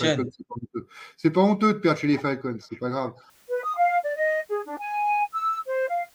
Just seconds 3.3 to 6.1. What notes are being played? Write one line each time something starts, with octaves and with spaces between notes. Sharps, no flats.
B4
D#6
F5
D5
D#5
G#4
D4
G#5
E6
C5
F5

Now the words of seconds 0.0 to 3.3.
Falcons. C'est pas, honteux. C'est pas honteux de perdre chez les Falcons, c'est pas grave.